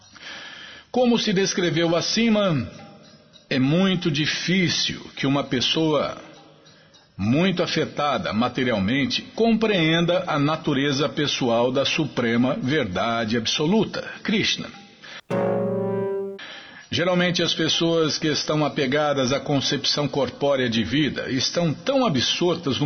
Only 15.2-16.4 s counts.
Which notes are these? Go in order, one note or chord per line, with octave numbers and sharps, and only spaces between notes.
G#1 A#2 F#3 G#3
G3